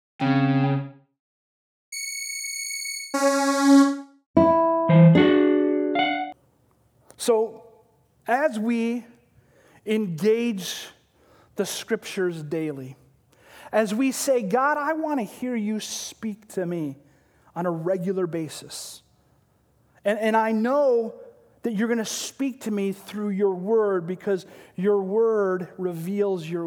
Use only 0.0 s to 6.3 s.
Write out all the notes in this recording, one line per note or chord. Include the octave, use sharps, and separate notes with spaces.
C#3 C4
C#7
C#4
E4
E3 C5
D4 F#4 G#4
F5 F#5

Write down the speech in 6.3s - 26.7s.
So, as we engage the scriptures daily, as we say, God, I want to hear you speak to me on a regular basis. And, and I know that you're going to speak to me through your word because your word reveals your